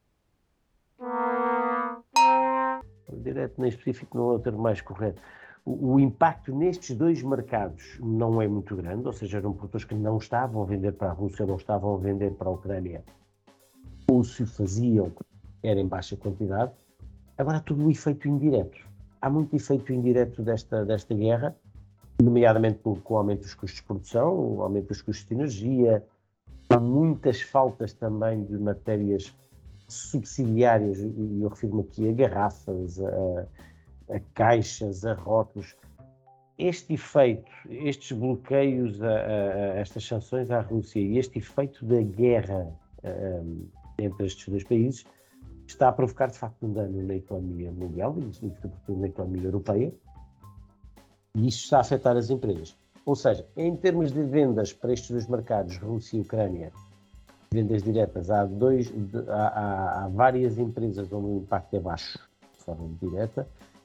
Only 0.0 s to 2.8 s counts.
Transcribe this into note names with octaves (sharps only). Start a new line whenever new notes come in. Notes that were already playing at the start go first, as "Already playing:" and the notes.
A#3 B3
C4 A#5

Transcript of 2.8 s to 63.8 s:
o direto nem específico não é o termo mais correto. O, o, impacto nestes dois mercados não é muito grande, ou seja, eram produtores que não estavam a vender para a Rússia, não estavam a vender para a Ucrânia, ou se faziam, era em baixa quantidade. Agora, tudo o efeito indireto. Há muito efeito indireto desta, desta guerra, nomeadamente com o aumento dos custos de produção, o aumento dos custos de energia, muitas faltas também de matérias subsidiárias, e eu refiro-me aqui a garrafas, a, a, caixas, a rótulos. Este efeito, estes bloqueios, a, a, estas sanções à Rússia e este efeito da guerra entre estes dois países está a provocar de facto um dano na economia mundial e, sobretudo, na economia europeia, e isso está a afetar as empresas. Ou seja, em termos de vendas para estes dois mercados, Rússia e Ucrânia, vendas diretas, há, dois, há, há, várias empresas onde o impacto é baixo, de forma direta,